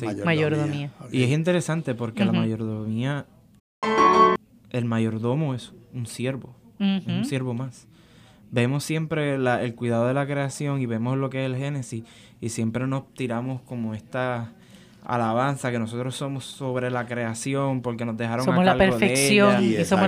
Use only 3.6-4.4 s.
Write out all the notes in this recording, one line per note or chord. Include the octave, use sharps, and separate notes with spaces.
A3 C6
F#3 C#6
A3 C#6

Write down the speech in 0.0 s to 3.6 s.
Mayordomía. Y es interesante porque la mayordomía,